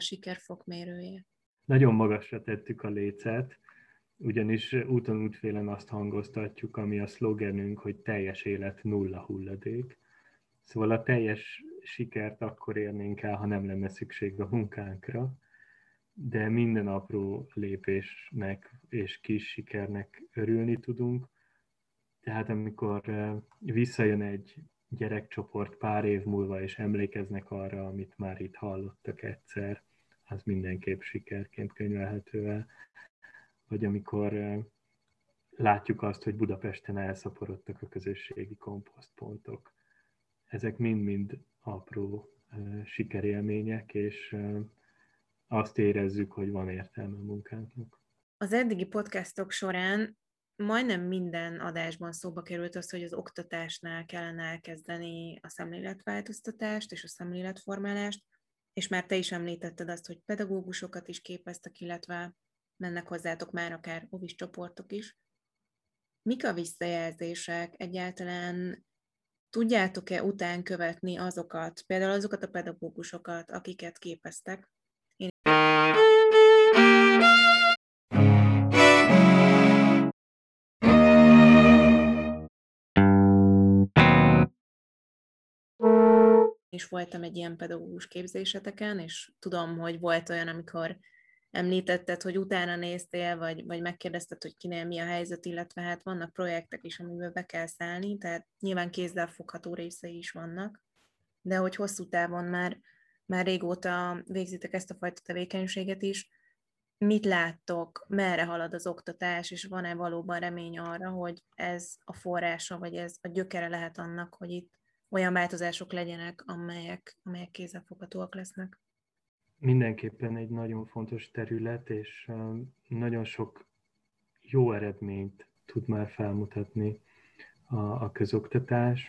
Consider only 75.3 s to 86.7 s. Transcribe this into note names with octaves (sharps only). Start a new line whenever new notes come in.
D#3
A4
A4
A#3 G4
F5
G#2 C#3
D4 F#4 B4 D5 E5
C#3 F#3 G#3 E4
D#2 A#3 D#5
G2
D#2 B2 F#3 B3 C4
A3 A4 A#4